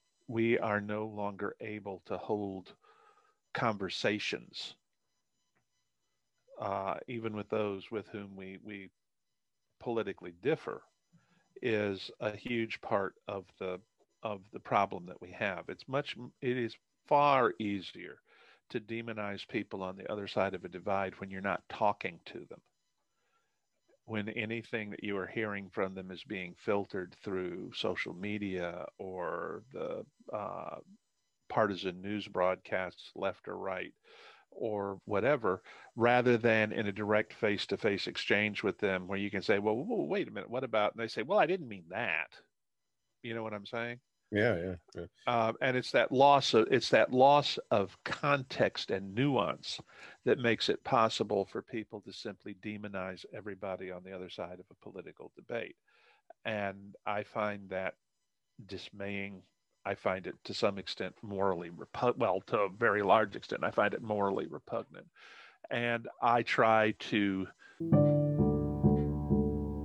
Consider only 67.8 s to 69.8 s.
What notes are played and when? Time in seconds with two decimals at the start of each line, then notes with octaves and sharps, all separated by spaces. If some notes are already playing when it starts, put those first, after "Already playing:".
Already playing: E3
67.92 D3 D5
68.38 D2
68.84 D2
69.30 D2